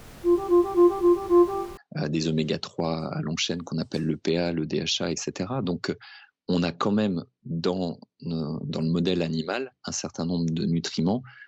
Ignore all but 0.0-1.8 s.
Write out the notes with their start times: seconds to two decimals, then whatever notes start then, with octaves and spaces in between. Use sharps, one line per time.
0.24 F4
0.36 G4
0.49 F4
0.63 G4
0.75 F4
0.89 G4
1.02 F4
1.15 G4
1.29 F4
1.47 G4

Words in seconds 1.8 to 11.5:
euh, des oméga 3 à longue chaîne qu'on appelle le PA, le DHA, etc. Donc, on a quand même dans, dans le modèle animal un certain nombre de nutriments